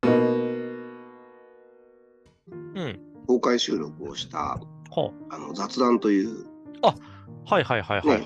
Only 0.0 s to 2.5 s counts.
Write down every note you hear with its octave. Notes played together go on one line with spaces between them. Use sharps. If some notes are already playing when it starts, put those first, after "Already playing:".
B2 A#3 D#4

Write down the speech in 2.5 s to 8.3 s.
ん。公開収録をしたほう。あの雑談という、はいはいはいはい、ねはい。